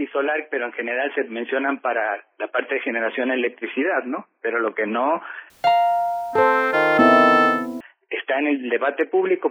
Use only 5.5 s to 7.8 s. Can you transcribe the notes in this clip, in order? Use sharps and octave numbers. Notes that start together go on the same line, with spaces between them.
F5 A#5
C4 A4 C5
D#3 F4
B3 C4 E4 A4